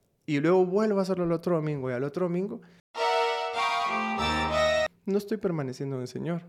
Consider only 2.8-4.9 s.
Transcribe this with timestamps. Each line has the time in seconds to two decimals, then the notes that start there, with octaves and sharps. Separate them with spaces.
2.96 A#4 D5 E5 F#5
3.54 F5 G5 A#5 B5 C#6 D#6
3.87 F3 A3 G4
4.17 D#2 G#2 G4 A#5 E6 A6
4.50 D#5 E5 F#5 E6 A#6